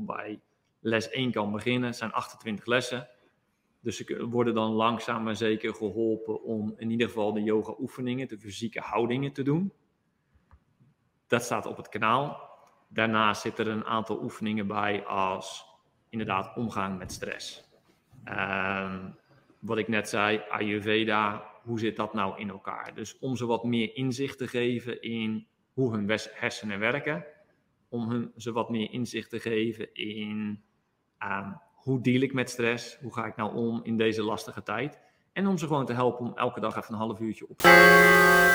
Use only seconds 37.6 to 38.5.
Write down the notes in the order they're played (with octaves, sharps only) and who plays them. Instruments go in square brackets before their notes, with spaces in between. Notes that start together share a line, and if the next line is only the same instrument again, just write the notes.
[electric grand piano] F3 [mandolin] F#4 G#4 C#5 [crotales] E6 G6 B6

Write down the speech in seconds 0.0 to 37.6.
bij les 1 kan beginnen. Het zijn 28 lessen. Dus ze worden dan langzaam maar zeker geholpen om in ieder geval de yoga-oefeningen, de fysieke houdingen te doen. Dat staat op het kanaal. Daarnaast zitten er een aantal oefeningen bij als inderdaad omgaan met stress. Um, wat ik net zei, Ayurveda, hoe zit dat nou in elkaar? Dus om ze wat meer inzicht te geven in hoe hun hersenen werken, om hun, ze wat meer inzicht te geven in uh, hoe deal ik met stress, hoe ga ik nou om in deze lastige tijd. En om ze gewoon te helpen om elke dag even een half uurtje op